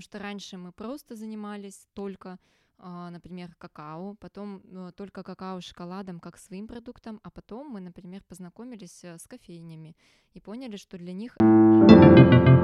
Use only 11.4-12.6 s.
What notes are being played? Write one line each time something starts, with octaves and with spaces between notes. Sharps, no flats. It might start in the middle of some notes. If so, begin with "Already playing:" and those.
Already playing: A2
G2
F2 A3
F2 D3
F2 C3
B2
C3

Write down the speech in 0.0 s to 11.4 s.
что раньше мы просто занимались только а, например, какао, потом ну, только какао с шоколадом как своим продуктом, а потом мы, например, познакомились э, с кофейнями и поняли, что для них